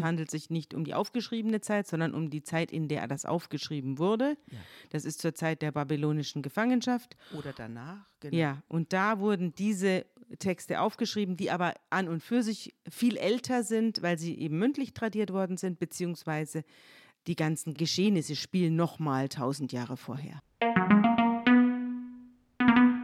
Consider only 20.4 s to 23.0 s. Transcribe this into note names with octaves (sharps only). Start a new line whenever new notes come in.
A#3
F#3
G#3
A#3
A#3
B3
B3
A#3
B3